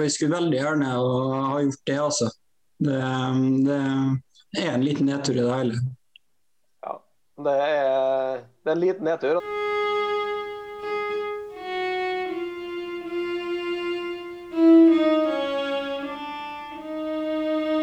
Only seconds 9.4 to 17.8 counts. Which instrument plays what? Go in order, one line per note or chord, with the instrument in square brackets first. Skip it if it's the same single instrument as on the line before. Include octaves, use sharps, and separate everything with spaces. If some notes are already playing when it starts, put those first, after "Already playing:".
Already playing: [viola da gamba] G#4
G#4
F#4
F4
F4
E4
D#4
C#4
D4
D#4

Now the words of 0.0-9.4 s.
For jeg skulle veldig gjerne ha gjort det, altså. Det, det er en liten nedtur i det hele. Ja, det er, det er en liten nedtur.